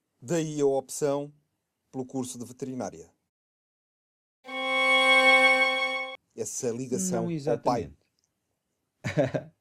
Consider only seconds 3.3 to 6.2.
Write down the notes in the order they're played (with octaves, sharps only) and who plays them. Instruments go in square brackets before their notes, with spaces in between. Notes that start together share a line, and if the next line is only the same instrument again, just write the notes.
[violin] C4 C#6